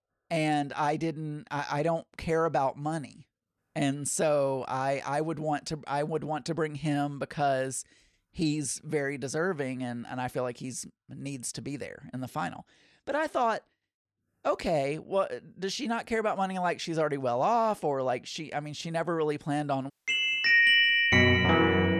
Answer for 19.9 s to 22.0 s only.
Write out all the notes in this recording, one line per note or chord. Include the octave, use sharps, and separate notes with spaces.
C7 E7 F#7
A#6 D7
F#7
F#2 B2 B6 C#7
F#2 E3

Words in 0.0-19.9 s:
and I didn't. I, I don't care about money, and so I I would want to I would want to bring him because he's very deserving, and and I feel like he's needs to be there in the final." But I thought okay, well, does she not care about money? Like she's already well off, or like she, I mean, she never really planned on